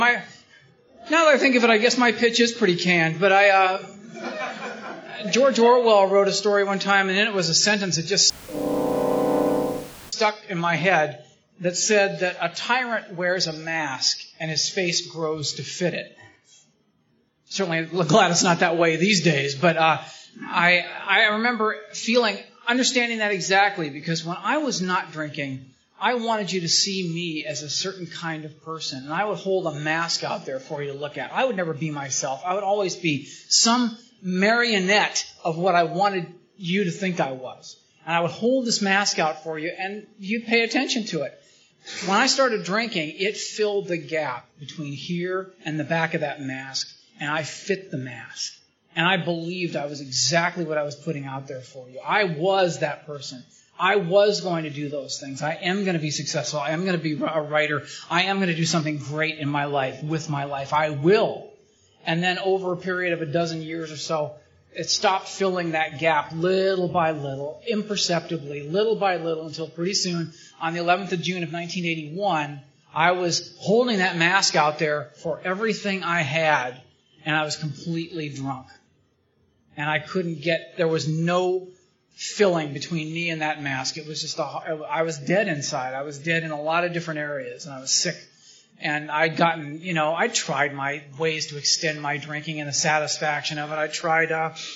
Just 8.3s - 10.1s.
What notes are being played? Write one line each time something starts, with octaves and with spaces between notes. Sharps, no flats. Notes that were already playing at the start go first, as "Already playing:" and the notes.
F#2 D3 G#3 C4 D4 B4